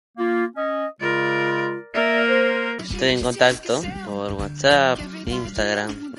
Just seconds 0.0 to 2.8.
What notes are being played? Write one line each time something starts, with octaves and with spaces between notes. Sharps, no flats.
A#3 F4
C#4 D#5
C#3 G#3 F4 A#4 D5
A#3 A#4 D5 E5
C5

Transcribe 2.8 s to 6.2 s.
Estoy en contacto por por WhatsApp, Instagram.